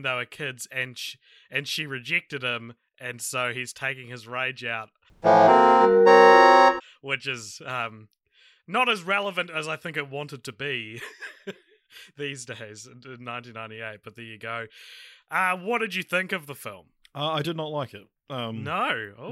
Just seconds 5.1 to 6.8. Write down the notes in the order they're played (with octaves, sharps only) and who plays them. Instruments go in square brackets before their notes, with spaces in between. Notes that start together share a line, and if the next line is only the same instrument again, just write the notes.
[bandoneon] A2 E3 F3 [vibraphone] E5 F#5
[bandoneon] A#3 C4 [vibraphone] F#4 A4
[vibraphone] G3 F#4 A#4
[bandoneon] C4 C#5 A#5
[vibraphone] F4 F#4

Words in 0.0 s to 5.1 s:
they were kids, and sh- and she rejected him, and so he's taking his rage out,